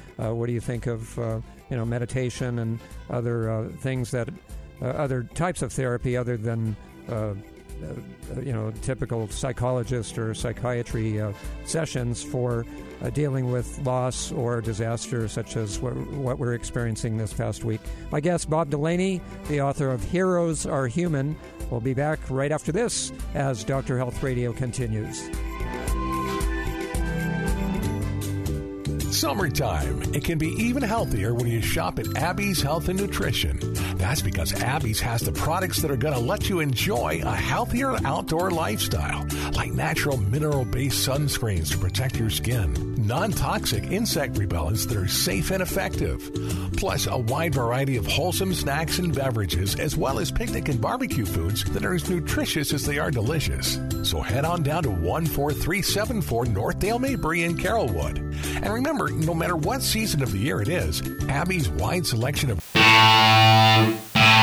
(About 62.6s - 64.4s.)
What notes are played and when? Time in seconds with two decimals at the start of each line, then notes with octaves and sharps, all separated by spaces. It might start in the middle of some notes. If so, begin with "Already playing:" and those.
62.76 A2
64.16 A2